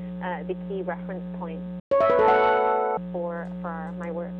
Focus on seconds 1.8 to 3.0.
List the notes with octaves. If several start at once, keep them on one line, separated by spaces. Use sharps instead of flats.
C#5
E5
B4
A4
F#5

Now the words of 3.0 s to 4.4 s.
for for my work.